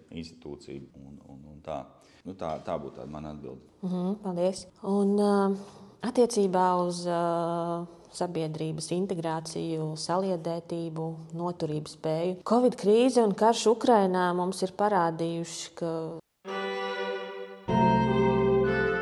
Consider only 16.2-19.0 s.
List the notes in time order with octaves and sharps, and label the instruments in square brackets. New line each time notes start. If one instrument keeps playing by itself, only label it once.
[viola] G3 B4
[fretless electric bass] C2 F#3 A3 [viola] C5 [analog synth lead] A#5
[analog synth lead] G4
[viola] F3 A4 [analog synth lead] F#6